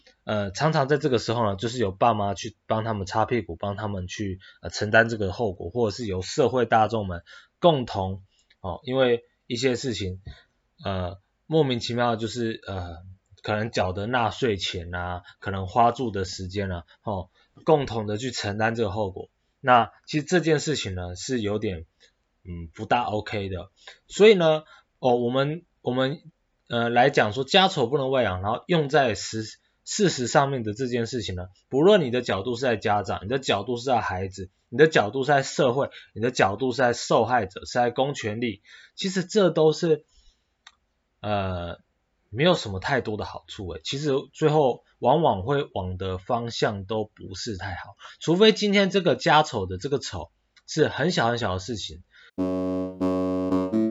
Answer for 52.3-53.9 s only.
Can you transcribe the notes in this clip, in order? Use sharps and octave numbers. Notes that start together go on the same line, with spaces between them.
F#2
F#2
F#2
A2